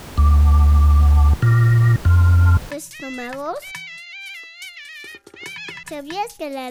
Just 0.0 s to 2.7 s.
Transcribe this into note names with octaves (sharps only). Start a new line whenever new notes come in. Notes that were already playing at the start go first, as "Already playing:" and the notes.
D2
A#2
F2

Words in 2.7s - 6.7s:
estómagos. ¿Sabías que la